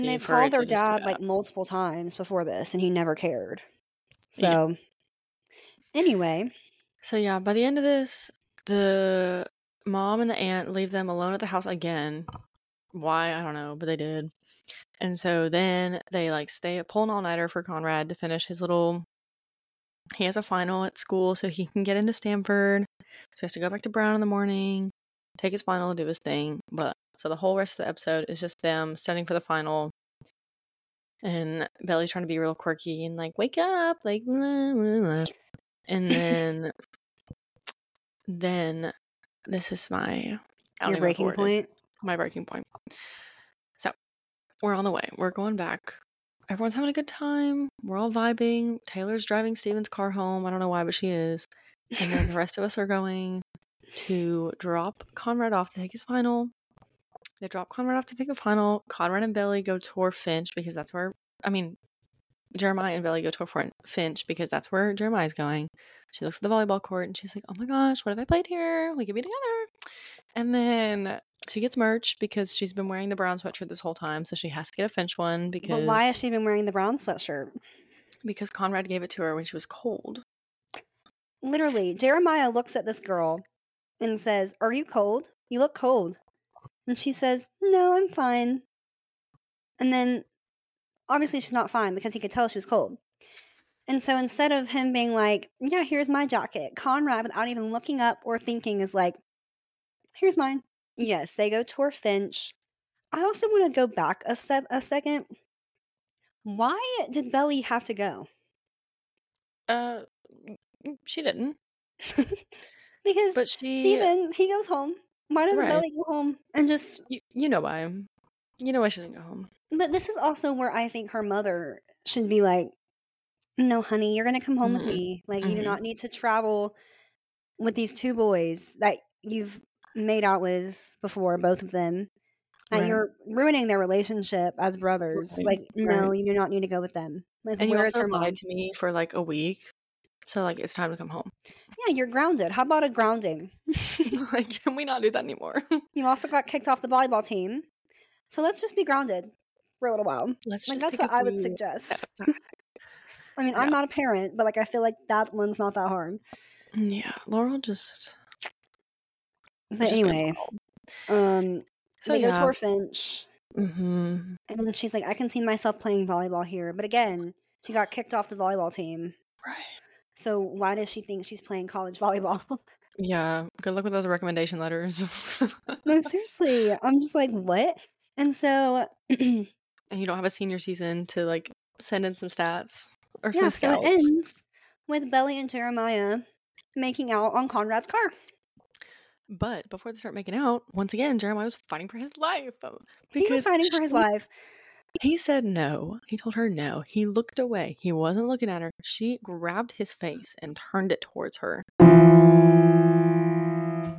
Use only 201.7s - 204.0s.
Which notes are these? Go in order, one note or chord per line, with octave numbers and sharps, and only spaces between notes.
E3 F3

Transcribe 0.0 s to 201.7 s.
and they've for called their Rachel just to dad like multiple times before this and he never cared. Yeah. So anyway, So yeah, by the end of this, the mom and the aunt leave them alone at the house again. Why I don't know, but they did. And so then they like stay pull an all nighter for Conrad to finish his little. He has a final at school, so he can get into Stanford. So he has to go back to Brown in the morning, take his final, do his thing. But so the whole rest of the episode is just them studying for the final, and Belly trying to be real quirky and like wake up, like blah, blah, blah. and then then this is my your breaking what word it is. point. My breaking point. So we're on the way. We're going back. Everyone's having a good time. We're all vibing. Taylor's driving Steven's car home. I don't know why, but she is. And then the rest of us are going to drop Conrad off to take his final. They drop Conrad off to take the final. Conrad and Belly go tour Finch because that's where, I mean, Jeremiah and Belly go tour for Finch because that's where Jeremiah's going. She looks at the volleyball court and she's like, oh my gosh, what have I played here? We could be together. And then she gets merch because she's been wearing the brown sweatshirt this whole time. So she has to get a Finch one because, But why has she been wearing the brown sweatshirt? because Conrad gave it to her when she was cold. Literally, Jeremiah looks at this girl and says, Are you cold? You look cold. And she says, No, I'm fine. And then obviously she's not fine because he could tell she was cold. And so instead of him being like, Yeah, here's my jacket, Conrad, without even looking up or thinking, is like, Here's mine. Yes, they go tour Finch. I also want to go back a step a second. Why did Belly have to go? Uh, she didn't. because But she- Steven, he goes home. Why doesn't Right. Belly go home and just You, you know why. You know I she didn't go home. but this is also where I think her mother should be like, No, honey, you're gonna come home with Mhm. me. Like you do Mhm. not need to travel with these two boys that you've made out with before, both of them. Right. you're ruining their relationship as brothers. Right, Like, no, right. you do not need to go with them. Like, And you where is also her mom? lied to me for like a week. So like it's time to come home. Yeah, you're grounded. How about a grounding? like can we not do that anymore? You also got kicked off the volleyball team. So let's just be grounded for a little while. Let's Like that's what I would suggest. I mean, Yeah. I'm not a parent, but like I feel like that one's not that hard. yeah, Laurel just. But just anyway, um, so they go yeah. tour Finch, hmm and then she's like, "I can see myself playing volleyball here." But again, she got kicked off the volleyball team. Right. So why does she think she's playing college volleyball? Yeah. Good luck with those recommendation letters. no, seriously, I'm just like, what? And so, and you don't have a senior season to like send in some stats or yeah, some so it ends with Belly and Jeremiah making out on Conrad's car. But before they start making out, once again, Jeremiah was fighting for his life. Um, he was fighting for his life. He said no. He told her no. He looked away. He wasn't looking at her. She grabbed his face and turned it towards her.